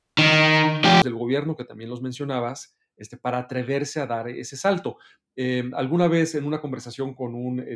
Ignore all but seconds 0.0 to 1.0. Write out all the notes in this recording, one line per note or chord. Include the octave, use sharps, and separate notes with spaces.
D#3
F3 G4